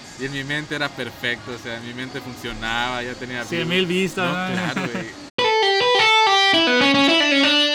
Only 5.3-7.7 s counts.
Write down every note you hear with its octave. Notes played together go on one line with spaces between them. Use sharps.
B4
A4
G4
B4
G4
A4
G4
E4
B3
C#4
C#4
E4
D4
C#4
D4